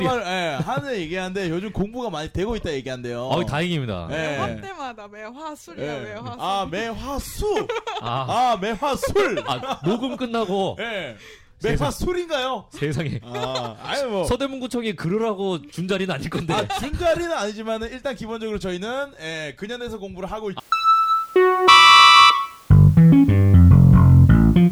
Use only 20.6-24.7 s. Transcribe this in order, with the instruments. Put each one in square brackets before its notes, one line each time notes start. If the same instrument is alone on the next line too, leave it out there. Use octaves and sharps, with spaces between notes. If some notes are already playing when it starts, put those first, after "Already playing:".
[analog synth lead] E6
F#4
[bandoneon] B5 D6 E6 [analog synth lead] C#6
[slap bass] G1
E3
C#4
G2
F2
F1
F1
A1
F3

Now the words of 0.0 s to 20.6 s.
말 예, 하는 얘기하는데 요즘 공부가 많이 되고 있다 얘기한대요. 어, 다행입니다. 네. 화 때마다 매화 술이야 예. 매화술. 아 매화수 아, 아 매화 술 아, 녹음 끝나고 예 매화 술인가요? 세상에. 아 아유 뭐 서대문구청이 그러라고 준 자리는 아닐 건데. 아, 준 자리는 아니지만은 일단 기본적으로 저희는 예, 근현에서 공부를 하고 있죠.